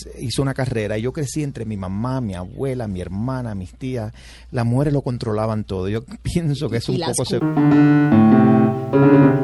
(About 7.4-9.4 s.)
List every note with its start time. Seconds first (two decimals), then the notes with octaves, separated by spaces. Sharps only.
7.41 D#3
7.57 D3
7.71 D3
8.12 A2
8.31 C3
8.93 C#3
9.02 D3
9.13 C#3
9.22 C3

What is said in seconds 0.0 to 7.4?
hizo una carrera y yo crecí entre mi mamá, mi abuela, mi hermana, mis tías. Las mujeres lo controlaban todo. Yo pienso que eso Y un las poco se ve.